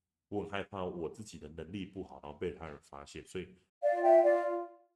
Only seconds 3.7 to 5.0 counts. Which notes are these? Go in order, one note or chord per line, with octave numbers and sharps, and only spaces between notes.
D5 F5
F4
E5 G5
F4 D5 F5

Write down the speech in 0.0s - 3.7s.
我很害怕我自己的能力不好，然后被他人发现，所以